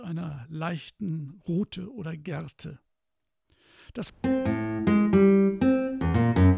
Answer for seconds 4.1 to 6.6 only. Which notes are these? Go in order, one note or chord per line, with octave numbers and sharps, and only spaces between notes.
C4
A2
G#3
G3
C4
E2
A#2
F#2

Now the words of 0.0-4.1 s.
einer leichten Rute oder Gerte. Das